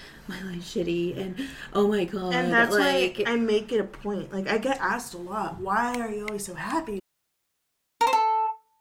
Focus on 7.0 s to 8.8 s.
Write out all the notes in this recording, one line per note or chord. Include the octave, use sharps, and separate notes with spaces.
A#4
C5
A4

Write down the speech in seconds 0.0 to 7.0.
my life's shitty and oh my god, and that's like why I make it a point. Like I get asked a lot, why are you always so happy?